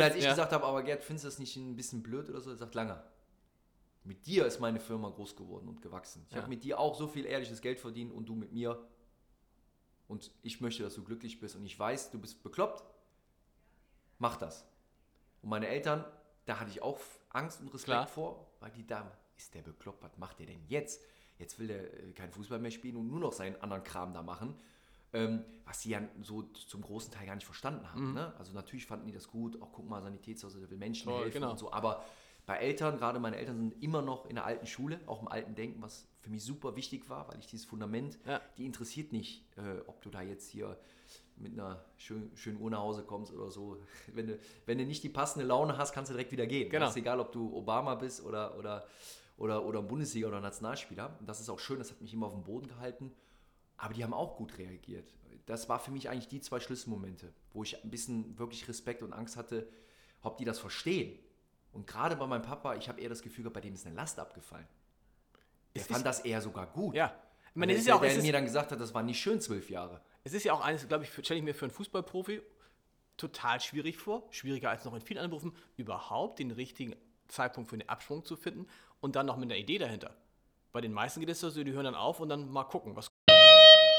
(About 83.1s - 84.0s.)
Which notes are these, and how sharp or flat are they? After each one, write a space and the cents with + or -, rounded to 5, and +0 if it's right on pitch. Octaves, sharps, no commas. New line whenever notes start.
D#5 +20